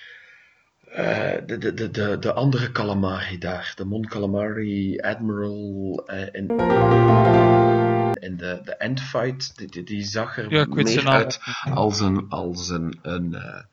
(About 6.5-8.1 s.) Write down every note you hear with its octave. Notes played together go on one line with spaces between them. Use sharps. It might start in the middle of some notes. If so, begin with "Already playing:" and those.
Already playing: A#3
F3 A#4
G4
A#2
F4
A#2 G4
A3 F4
F3 F4
G4